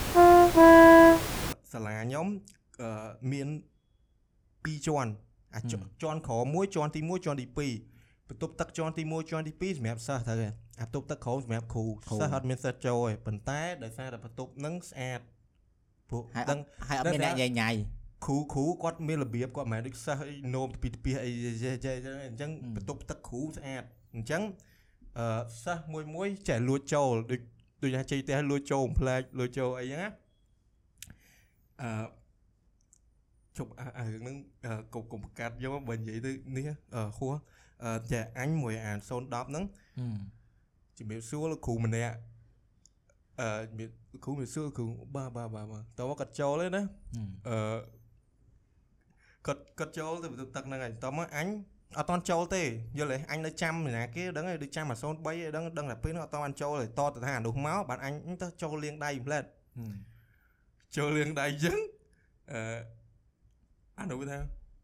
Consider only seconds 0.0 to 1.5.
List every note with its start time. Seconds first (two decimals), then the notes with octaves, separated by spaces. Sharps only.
0.15 F4
0.56 E4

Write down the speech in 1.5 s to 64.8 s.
សាលាខ្ញុំអឺមាន 2ជាន់ អាច ជាន់ក្រោមមួយជាន់ទី1ជាន់ទី2បន្ទប់ទឹកជាន់ទី1ជាន់ទី2សម្រាប់សិស្សទៅឯងអាបន្ទប់ទឹកក្រោមសម្រាប់គ្រូ សិស្សអត់មានសិស្សចូលទេប៉ុន្តែដោយសារតែបន្ទប់ហ្នឹងស្អាតពួកហើយអដឹងត់ហើយអត់មានអ្នកញ៉ៃញ៉ៃគ្រូគ្រូគាត់មានរបៀបគាត់មិនមែនដូចសិស្សអីនោមពីពីអីអញ្ចឹងបន្ទប់ទឹកគ្រូស្អាតអញ្ចឹងអឺសិស្សមួយមួយចេះលួចចូលដូចដូចថាជ័យផ្ទះលួចចូលផ្លែកលួចចូលអីចឹងណាអឺជប់អាអារឿងហ្នឹងអឺកុំកុំកាត់យកបើនិយាយទៅនេះអឺហួស អឺចាអញមួយអា010ហ្នឹង ជំរាបសួរលោកគ្រូម្នាក់អឺជំរាបគ្រូជំរាបសួរគ្រូបាទបាទបាទបាទតើមកគាត់ចូលទេណាអឺគាត់គាត់ចូលទៅបន្ទប់ទឹកហ្នឹងហើយតើមកអញអត់តន់ចូលទេ យល់ទេអញនៅចាំណាគេដឹងហើយដូចចាំអា03ឯដឹងដឹងតែពេលនោះអត់តន់ចូលទេតទៅថាអានោះមកបានអញទៅចូលលៀងដៃផ្លែត ចូលលៀងដៃអញ្ចឹងអឺអានោះថា